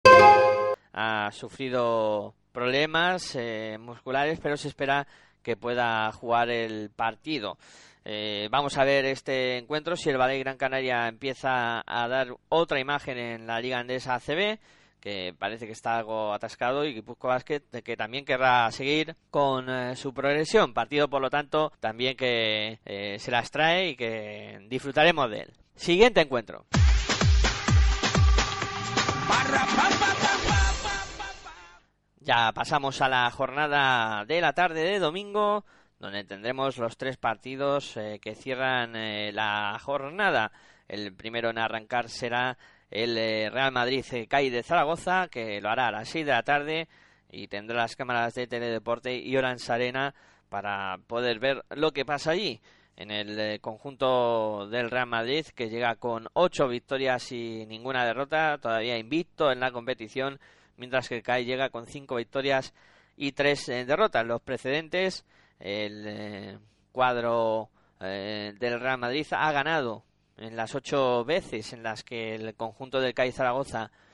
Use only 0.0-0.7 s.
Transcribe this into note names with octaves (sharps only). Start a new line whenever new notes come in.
C5
F4
G#4